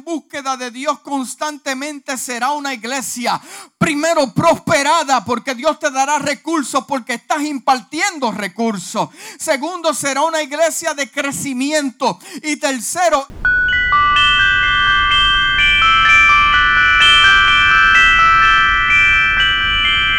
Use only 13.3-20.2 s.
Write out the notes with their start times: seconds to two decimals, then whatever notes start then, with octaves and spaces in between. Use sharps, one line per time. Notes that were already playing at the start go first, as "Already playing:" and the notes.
13.45 F#6
13.68 B6 F#7
13.92 D6
14.16 A6 E7 G7
14.39 G6
14.63 C7 E7
14.87 G6
15.11 C7 E7 G7
15.34 F#6
15.58 A6 D7 F#7
15.82 E6
16.05 A6 D7
16.29 D6
16.52 F#6 B6 F#7
16.77 F#6
17.00 A6 E7 G7
17.24 G6
17.48 D7 G7
17.71 E6
17.95 B6 E7 G7
18.19 E6
18.42 A6 E7 G7
18.66 E6
18.89 B6 D7
19.13 E6
19.37 G6 B6 F#7
19.61 G6
19.85 C7 G7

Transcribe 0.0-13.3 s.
búsqueda de Dios constantemente será una iglesia primero prosperada porque Dios te dará recursos porque estás impartiendo recursos. Segundo, será una iglesia de crecimiento. Y tercero,